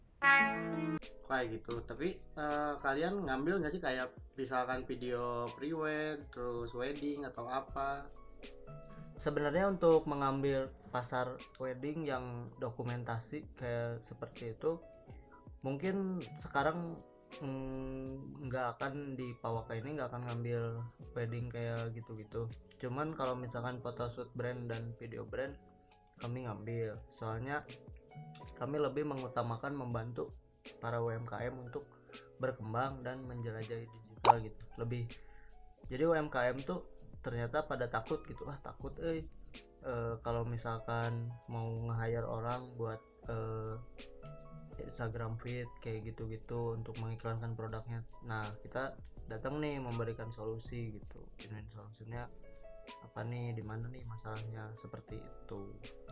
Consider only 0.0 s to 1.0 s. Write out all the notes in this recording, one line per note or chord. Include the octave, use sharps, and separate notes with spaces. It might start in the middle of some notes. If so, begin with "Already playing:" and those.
E3 C#4
A3
E3
D#4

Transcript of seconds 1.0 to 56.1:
kayak gitu. Tapi eh, kalian ngambil nggak sih kayak misalkan video pre-wed terus wedding atau apa? Sebenarnya untuk mengambil pasar wedding yang dokumentasi kayak seperti itu mungkin sekarang mm, nggak akan di Pawaka ini nggak akan ngambil wedding kayak gitu-gitu. Cuman kalau misalkan photoshoot brand dan video brand kami ngambil. Soalnya kami lebih mengutamakan membantu para UMKM untuk berkembang dan menjelajahi digital gitu. Lebih jadi UMKM tuh ternyata pada takut gitu. Ah takut eh eh, kalau misalkan mau nge-hire orang buat eh, Instagram feed kayak gitu-gitu untuk mengiklankan produknya. Nah kita datang nih memberikan solusi gitu. Ini solusinya apa nih? Di mana nih masalahnya? Seperti itu.